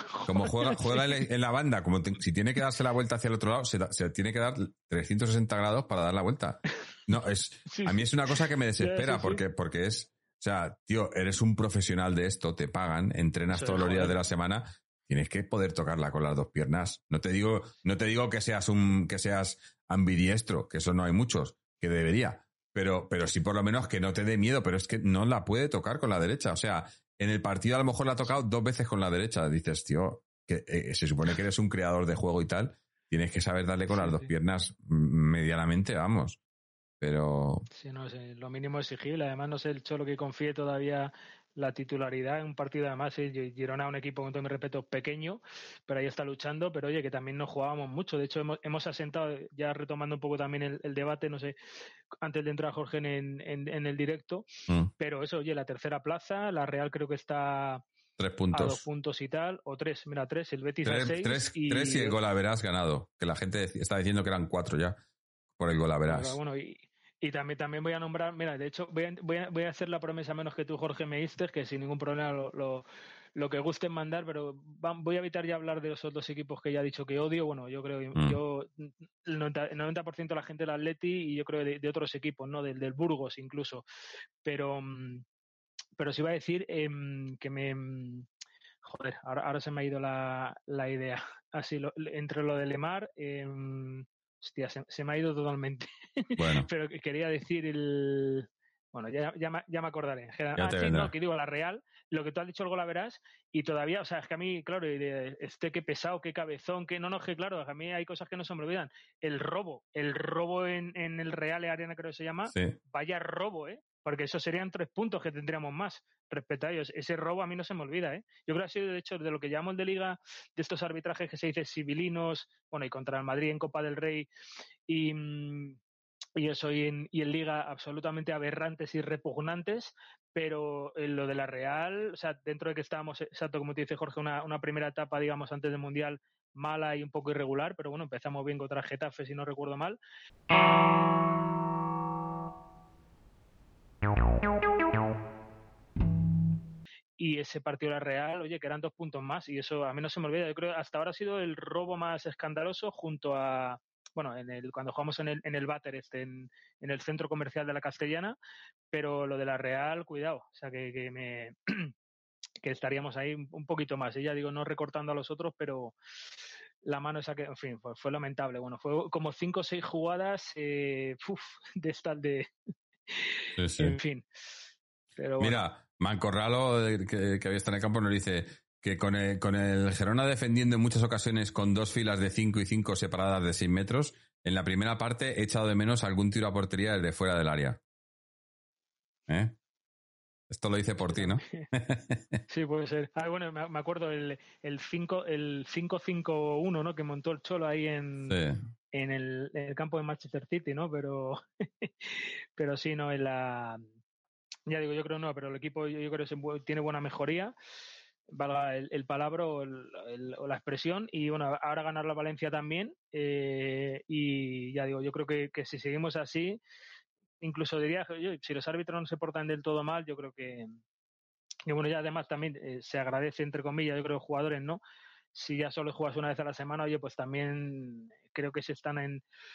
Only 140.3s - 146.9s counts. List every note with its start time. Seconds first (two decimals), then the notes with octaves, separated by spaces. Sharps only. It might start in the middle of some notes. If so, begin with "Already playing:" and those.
140.50 E3 F#3
144.02 G#2
144.17 A#1
144.43 G#3
144.62 G#4
144.79 E4
144.93 A2
145.96 G2 E3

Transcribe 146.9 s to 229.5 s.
y ese partido era real, oye, que eran dos puntos más, y eso a mí no se me olvida, yo creo que hasta ahora ha sido el robo más escandaloso junto a, bueno, en el, cuando jugamos en el, en el Bater, este, en, en, el centro comercial de la Castellana, pero lo de la Real, cuidado, o sea, que, que me... que estaríamos ahí un poquito más. Y ya digo, no recortando a los otros, pero la mano esa que, en fin, fue, lamentable. Bueno, fue como cinco o seis jugadas eh, de estas de, en fin. Mira, Mancorralo, que, que había estado en el campo, nos dice que con el, con el Gerona defendiendo en muchas ocasiones con dos filas de 5 y 5 separadas de 6 metros, en la primera parte he echado de menos algún tiro a portería desde fuera del área. ¿Eh? Esto lo hice por ti, ¿no? sí, puede ser. Ah, bueno, me acuerdo el, el 5 el 5-5-1, ¿no? Que montó el Cholo ahí en, en, el, campo de Manchester City, ¿no? Pero, pero sí, no, en la... Ya digo, yo creo no, pero el equipo yo, creo que tiene buena mejoría valga el, el palabra o, la expresión. Y bueno, ahora ganar la Valencia también. Eh, y ya digo, yo creo que, si seguimos así, incluso diría, si los árbitros no se portan del todo mal, yo creo que, y bueno, ya además también eh, se agradece, entre comillas, yo creo, jugadores, ¿no? Si ya solo juegas una vez a la semana, oye, pues también creo que se están en